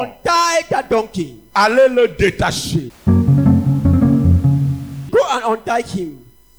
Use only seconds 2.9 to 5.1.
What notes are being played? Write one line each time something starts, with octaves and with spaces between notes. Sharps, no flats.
F#2 F#3 A#3
C#3
C#4
F#2 A3 C4
C#3
F2 C#4
C4
C#3 A#3 C#4
F2
C#3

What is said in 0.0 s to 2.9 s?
untie that donkey. Allez le détacher.